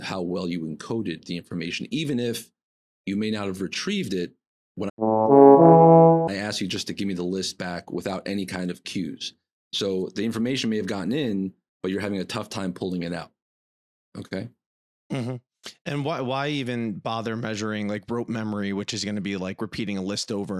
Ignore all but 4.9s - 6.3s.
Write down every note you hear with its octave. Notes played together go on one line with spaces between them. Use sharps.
A2
C#3
E3